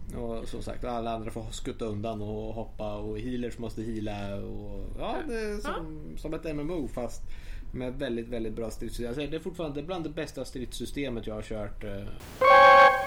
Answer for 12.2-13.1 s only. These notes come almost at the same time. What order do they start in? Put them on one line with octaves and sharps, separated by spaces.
C5 C#6 C#5 G5 G#5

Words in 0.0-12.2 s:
Och som sagt alla andra får skutta undan och hoppa och healers måste heala och ja det är som, som ett MMO fast med väldigt väldigt bra stridssystem. Säger, det är fortfarande bland det bästa stridssystemet jag har kört eh,